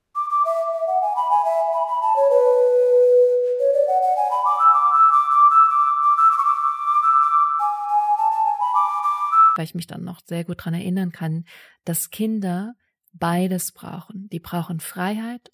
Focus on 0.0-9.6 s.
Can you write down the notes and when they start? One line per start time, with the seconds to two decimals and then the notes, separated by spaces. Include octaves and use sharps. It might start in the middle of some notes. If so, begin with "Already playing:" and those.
0.16 D6
0.30 D6
0.45 E5
0.73 E5
0.87 F#5
1.02 G#5
1.16 B5
1.30 G#5
1.45 E5
1.73 B5
1.87 B5
2.02 A5
2.16 C#5
2.30 B4
3.59 C#5
3.73 D5
3.88 F#5
4.02 F#5
4.17 G#5
4.31 B5
4.45 D6
4.59 E6
4.74 D6
4.93 E6
5.12 D6
5.31 D6
5.50 E6
5.69 D6
6.03 D6
6.17 E6
6.31 D6
6.38 C#6
6.45 D6
7.03 E6
7.22 D6
7.60 G#5
7.89 G#5
8.17 A5
8.32 A5
8.46 G#5
8.60 B5
8.75 D6
9.03 D6
9.32 E6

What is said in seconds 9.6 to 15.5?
weil ich mich dann noch sehr gut dran erinnern kann, dass Kinder beides brauchen. Die brauchen Freiheit